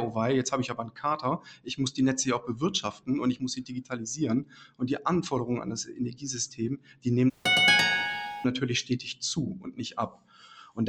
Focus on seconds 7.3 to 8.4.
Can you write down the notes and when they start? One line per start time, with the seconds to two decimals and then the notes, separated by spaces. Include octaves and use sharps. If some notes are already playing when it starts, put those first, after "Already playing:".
7.45 F#5
7.57 F#5
7.68 G#5
7.79 A#5